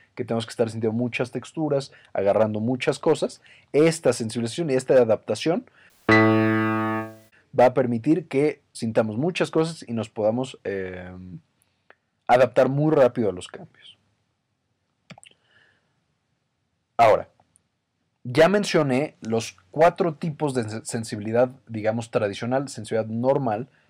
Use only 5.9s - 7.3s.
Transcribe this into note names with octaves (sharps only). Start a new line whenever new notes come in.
A2 B6